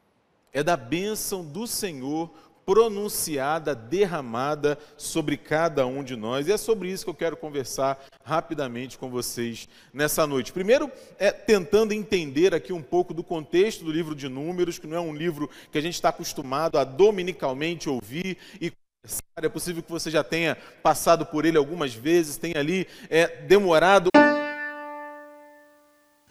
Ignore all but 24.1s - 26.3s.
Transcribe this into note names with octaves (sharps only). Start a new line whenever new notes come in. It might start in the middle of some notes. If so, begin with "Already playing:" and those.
D4 A5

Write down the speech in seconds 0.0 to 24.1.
É da bênção do Senhor pronunciada, derramada sobre cada um de nós. E é sobre isso que eu quero conversar rapidamente com vocês nessa noite. Primeiro, é tentando entender aqui um pouco do contexto do livro de Números, que não é um livro que a gente está acostumado a dominicalmente ouvir e é possível que você já tenha passado por ele algumas vezes, tenha ali é, demorado